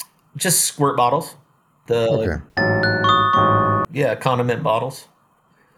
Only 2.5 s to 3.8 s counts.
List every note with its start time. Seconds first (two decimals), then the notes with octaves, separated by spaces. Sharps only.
2.57 A1 G#2 F#3 A6
2.83 F#6
3.04 C#6
3.09 D#6
3.33 A1 G#2 F#3 C#6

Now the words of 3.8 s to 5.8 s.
yeah condiment bottles.